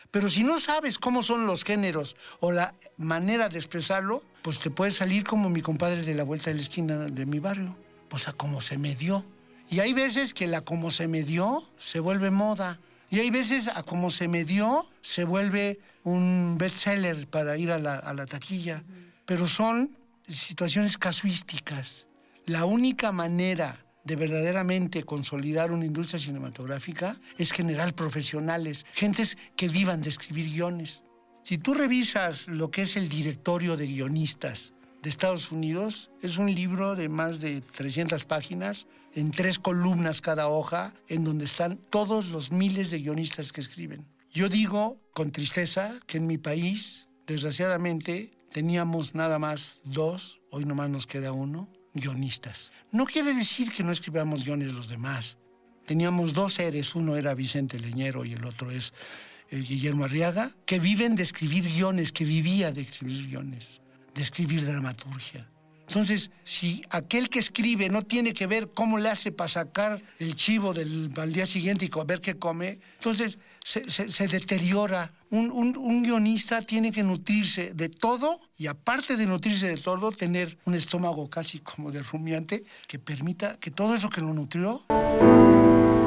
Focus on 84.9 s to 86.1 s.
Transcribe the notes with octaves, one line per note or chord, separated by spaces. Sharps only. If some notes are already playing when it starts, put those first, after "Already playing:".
Already playing: A3 D4 A4
A2 E3 G3 B3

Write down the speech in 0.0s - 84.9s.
Pero si no sabes cómo son los géneros o la manera de expresarlo, pues te puede salir como mi compadre de la vuelta de la esquina de mi barrio, pues a cómo se me dio. Y hay veces que la como se me dio se vuelve moda. Y hay veces a como se me dio se vuelve un bestseller para ir a la, a la taquilla. Pero son situaciones casuísticas. La única manera de verdaderamente consolidar una industria cinematográfica es generar profesionales, gentes que vivan de escribir guiones. Si tú revisas lo que es el directorio de guionistas de Estados Unidos, es un libro de más de 300 páginas, en tres columnas cada hoja, en donde están todos los miles de guionistas que escriben. Yo digo con tristeza que en mi país, desgraciadamente, teníamos nada más dos, hoy nomás nos queda uno, guionistas. No quiere decir que no escribamos guiones los demás. Teníamos dos seres, uno era Vicente Leñero y el otro es eh, Guillermo Arriaga, que viven de escribir guiones, que vivía de escribir guiones, de escribir dramaturgia. Entonces, si aquel que escribe no tiene que ver cómo le hace para sacar el chivo al día siguiente y ver qué come, entonces se, deteriora. Un, un- un guionista tiene que nutrirse de todo y aparte de nutrirse de todo, tener un estómago casi como de rumiante que permita que todo eso que lo nutrió